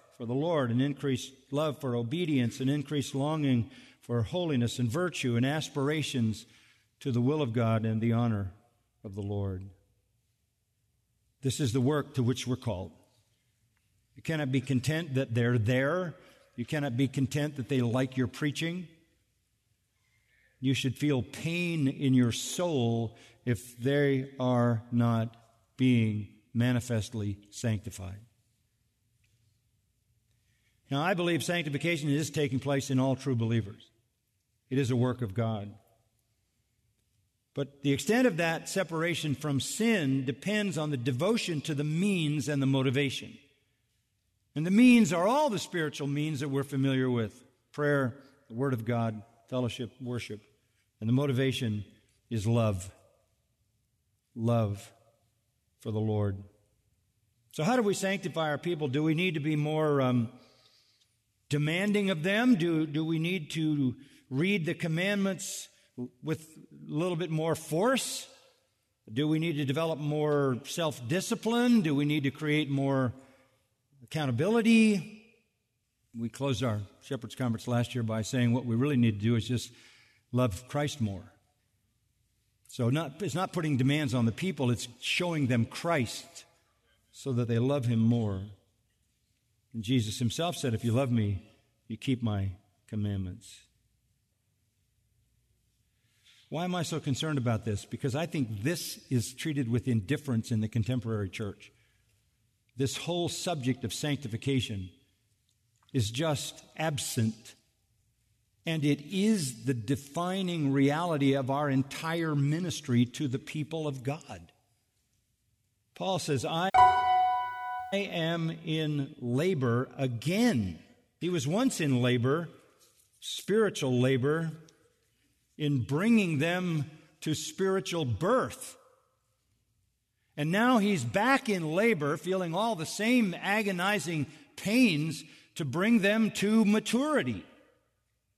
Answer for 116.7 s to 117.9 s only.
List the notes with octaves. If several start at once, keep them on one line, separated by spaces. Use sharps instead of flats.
F#5 B5